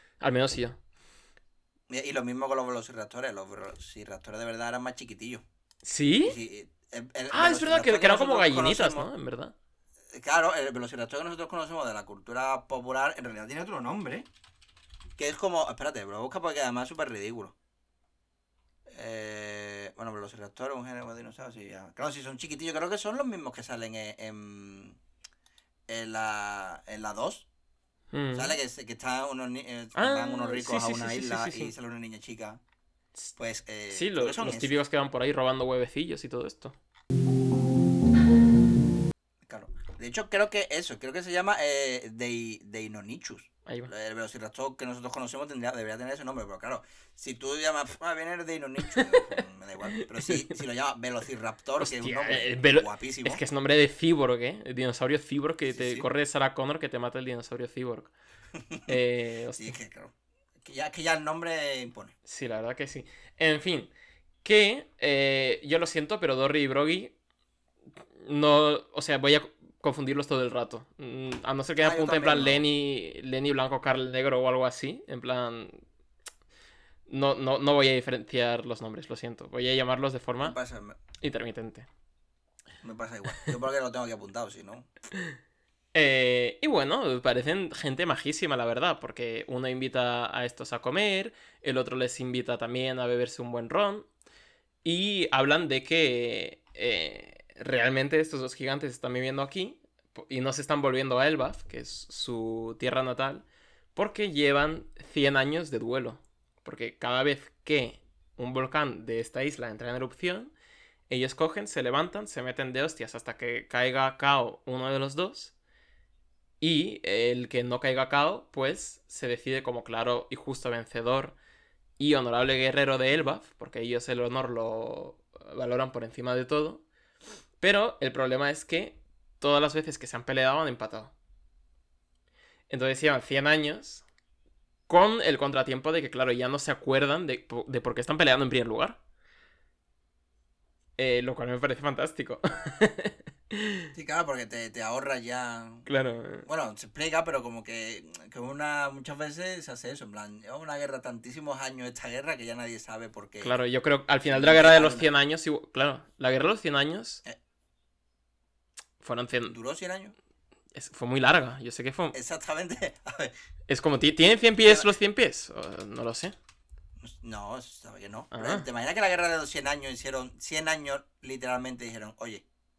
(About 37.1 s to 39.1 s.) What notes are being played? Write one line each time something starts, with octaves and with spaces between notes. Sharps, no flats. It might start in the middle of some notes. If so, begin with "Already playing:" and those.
Already playing: C3 F3
G4
C4
F3
D#2
A#3
F3
D3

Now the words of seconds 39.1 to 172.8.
Claro. De hecho, creo que eso, creo que se llama eh. Ahí va. El velociraptor que nosotros conocemos tendría, debería tener ese nombre, pero claro, si tú llamas, ah, viene el Deinonychus, me da igual. Pero si, si lo llamas Velociraptor, que es un nombre eh, velo- guapísimo. Es que es nombre de Cyborg, ¿eh? El dinosaurio Cyborg que Sí, te sí. corre Sarah Connor que te mata el dinosaurio Cyborg. Eh, Sí, es que claro. Que ya, que ya el nombre impone. Sí, la verdad que sí. En fin, que eh, yo lo siento, pero Dory y Broggy no, o sea, voy a confundirlos todo el rato. Mm, A no ser que Ah, me apunte en también, plan ¿no? Lenny, Lenny Blanco, Carl Negro o algo así, en plan No, no, no voy a diferenciar los nombres, lo siento. Voy a llamarlos de Me forma pasa, me, intermitente. me pasa igual. Yo porque lo tengo aquí apuntado, si no. Eh, y bueno, parecen gente majísima, la verdad, porque uno invita a estos a comer, el otro les invita también a beberse un buen ron, y hablan de que eh, realmente estos dos gigantes están viviendo aquí y no se están volviendo a Elbaf, que es su tierra natal, porque llevan 100 años de duelo. Porque cada vez que un volcán de esta isla entra en erupción, ellos cogen, se levantan, se meten de hostias hasta que caiga cao uno de los dos. Y el que no caiga cao, pues se decide como claro y justo vencedor y honorable guerrero de Elbaf, porque ellos el honor lo valoran por encima de todo. Pero el problema es que todas las veces que se han peleado han empatado. Entonces llevan 100 años con el contratiempo de que, claro, ya no se acuerdan de, de por qué están peleando en primer lugar. Eh, lo cual me parece fantástico. Sí, claro, porque te, te ahorras ya. claro. Bueno, se explica, pero como que, que una, muchas veces se hace eso, en plan, lleva una guerra tantísimos años esta guerra que ya nadie sabe por qué. Claro, yo creo que al final de la guerra de los 100 años, claro, la guerra de los 100 años Eh. Fueron 100, ¿Duró 100 años? es- fue muy larga, yo sé que fue... Exactamente. A ver, Es como, ¿ti- ¿tienen 100 pies los 100 pies? O, No lo sé. no, sabe que no. Ah. ¿Te imaginas que la guerra de los 100 años hicieron 100 años literalmente dijeron, oye,